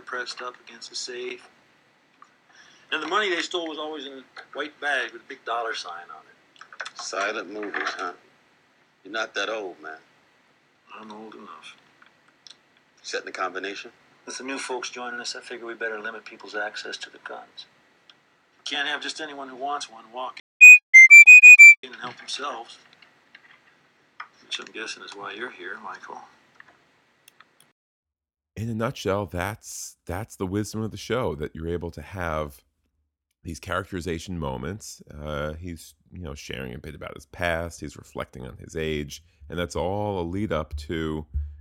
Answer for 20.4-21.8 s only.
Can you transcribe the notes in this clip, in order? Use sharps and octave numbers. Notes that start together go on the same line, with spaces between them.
D#7
C7
D7
D#7
D#7
D7